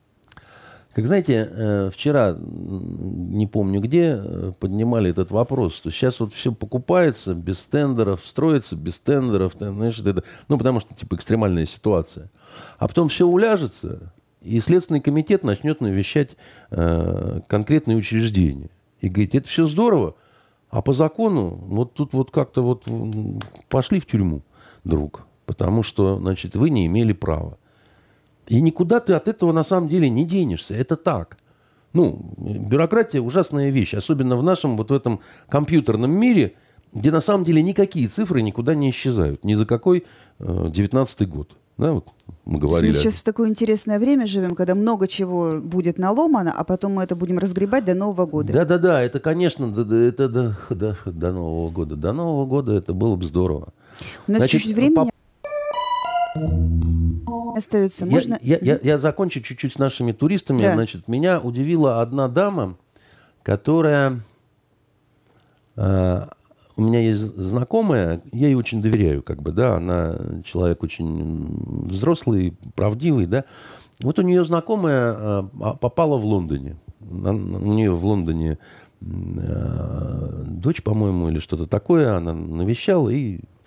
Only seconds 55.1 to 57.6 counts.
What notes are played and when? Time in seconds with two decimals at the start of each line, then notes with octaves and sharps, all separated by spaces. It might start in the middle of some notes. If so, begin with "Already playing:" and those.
55.44 D5
55.74 B5
56.05 F5
56.35 D#3
56.47 E2
56.82 E2
57.27 A#3